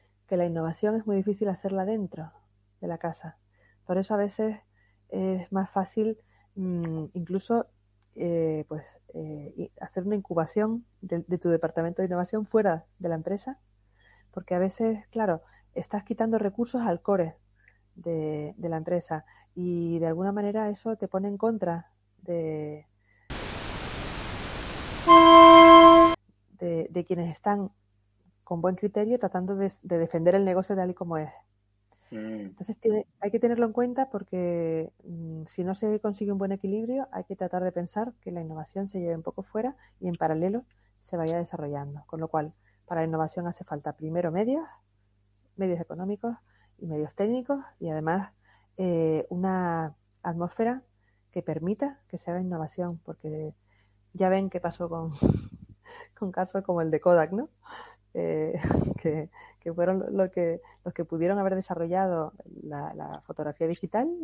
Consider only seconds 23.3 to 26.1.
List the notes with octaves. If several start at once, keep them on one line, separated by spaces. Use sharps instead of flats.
E4 C6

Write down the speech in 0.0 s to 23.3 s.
que la innovación es muy difícil hacerla dentro de la casa. Por eso a veces es más fácil mm, incluso eh, pues eh, hacer una incubación de, tu departamento de innovación fuera de la empresa, porque a veces, claro, estás quitando recursos al core de, la empresa y de alguna manera eso te pone en contra de,